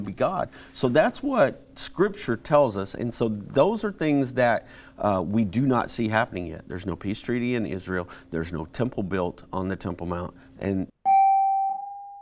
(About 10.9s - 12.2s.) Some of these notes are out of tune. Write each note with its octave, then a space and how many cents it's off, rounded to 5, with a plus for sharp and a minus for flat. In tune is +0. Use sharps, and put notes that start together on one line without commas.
G5 -10
G5 +40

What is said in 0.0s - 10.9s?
be God. So that's what scripture tells us. And so those are things that uh, we do not see happening yet. There's no peace treaty in Israel, there's no temple built on the Temple Mount, and